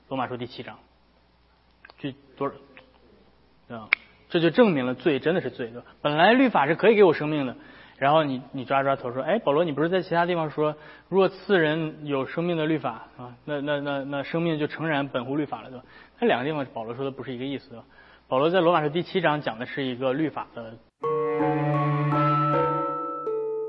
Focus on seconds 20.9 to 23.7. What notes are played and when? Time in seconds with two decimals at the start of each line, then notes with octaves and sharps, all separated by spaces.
21.04 D3 A#4 C#6
21.40 D#4 C#5 F#5
21.74 C#6
22.12 D#4 F4 D5 E6
22.53 E4 B4 C#5
23.27 A4